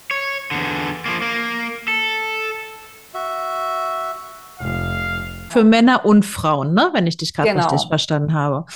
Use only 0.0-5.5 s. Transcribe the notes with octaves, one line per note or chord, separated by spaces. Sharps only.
C#5
E2 D3
F3 A#3
A#3
A4
F#4 E5
F1 F5